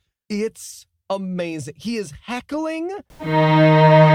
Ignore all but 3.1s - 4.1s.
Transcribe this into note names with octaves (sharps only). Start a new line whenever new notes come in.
D#3 D#4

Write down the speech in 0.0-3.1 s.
it's amazing. He is heckling